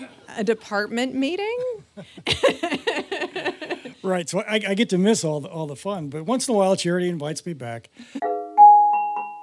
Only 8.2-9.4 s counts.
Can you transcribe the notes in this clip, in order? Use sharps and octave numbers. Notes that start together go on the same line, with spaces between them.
D#4 G#4 B4 F5
G#5
B5
B5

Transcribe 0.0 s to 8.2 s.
a department meeting. Right, so I, I get to miss all the, all the fun, but once in a while, Charity invites me back.